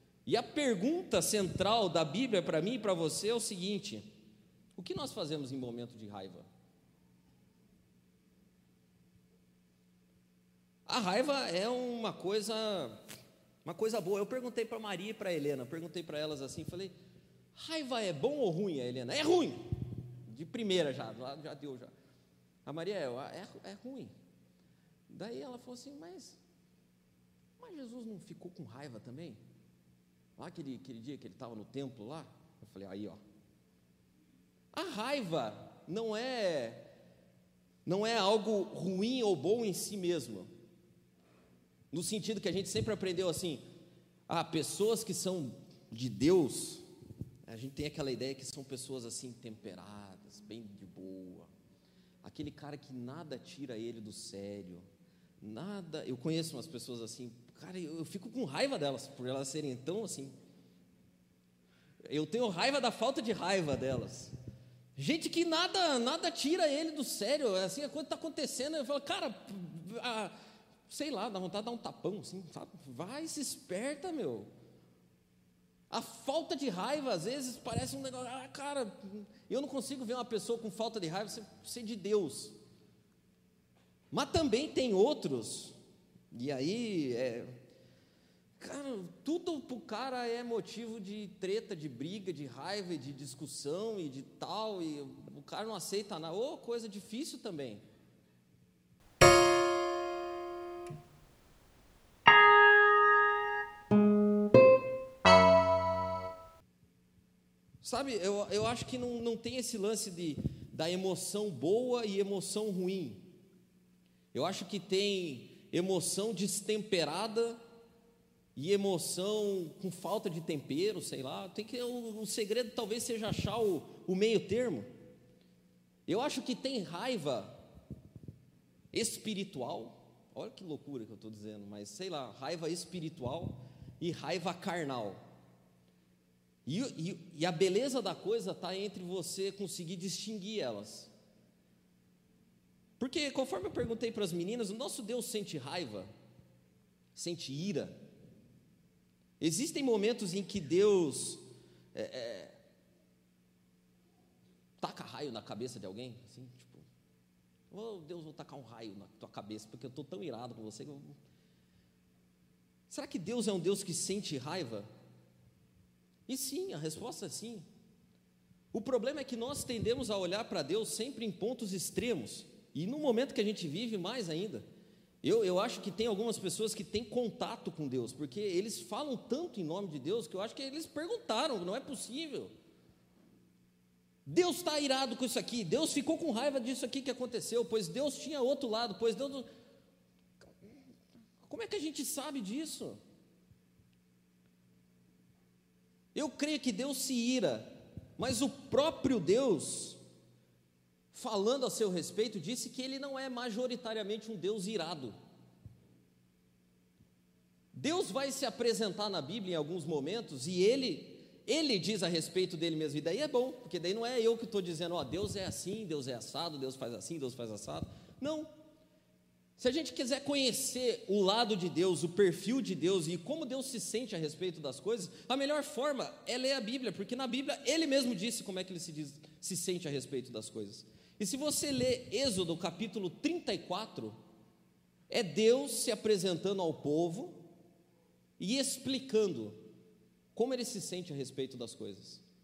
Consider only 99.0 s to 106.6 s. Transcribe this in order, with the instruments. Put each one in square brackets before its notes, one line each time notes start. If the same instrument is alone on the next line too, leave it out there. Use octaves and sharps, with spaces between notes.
[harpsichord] D#4 F4 C#5 D#5
[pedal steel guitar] G#4 A#5
[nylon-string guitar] G#3
C5
[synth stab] F#2 E5 B5 C#7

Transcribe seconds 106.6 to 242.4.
Sabe, eu, eu acho que não, não tem esse lance de, da emoção boa e emoção ruim. Eu acho que tem emoção destemperada e emoção com falta de tempero, sei lá. Tem que o, o segredo talvez seja achar o, o meio termo. Eu acho que tem raiva espiritual. Olha que loucura que eu estou dizendo, mas sei lá, raiva espiritual e raiva carnal. E, e, e a beleza da coisa está entre você conseguir distinguir elas. Porque, conforme eu perguntei para as meninas, o nosso Deus sente raiva, sente ira, Existem momentos em que Deus é, é, taca raio na cabeça de alguém, assim, tipo, oh Deus, vou tacar um raio na tua cabeça, porque eu estou tão irado com você. Eu... Será que Deus é um Deus que sente raiva? E sim, a resposta é sim. O problema é que nós tendemos a olhar para Deus sempre em pontos extremos, e no momento que a gente vive, mais ainda. Eu, eu acho que tem algumas pessoas que têm contato com Deus, porque eles falam tanto em nome de Deus que eu acho que eles perguntaram, não é possível. Deus está irado com isso aqui, Deus ficou com raiva disso aqui que aconteceu, pois Deus tinha outro lado, pois Deus. Como é que a gente sabe disso? Eu creio que Deus se ira, mas o próprio Deus falando a seu respeito, disse que ele não é majoritariamente um Deus irado. Deus vai se apresentar na Bíblia em alguns momentos e ele ele diz a respeito dele mesmo, e daí é bom, porque daí não é eu que estou dizendo, ó, Deus é assim, Deus é assado, Deus faz assim, Deus faz assado. Não. Se a gente quiser conhecer o lado de Deus, o perfil de Deus e como Deus se sente a respeito das coisas, a melhor forma é ler a Bíblia, porque na Bíblia ele mesmo disse como é que ele se, diz, se sente a respeito das coisas. E se você ler Êxodo capítulo 34, é Deus se apresentando ao povo e explicando como ele se sente a respeito das coisas.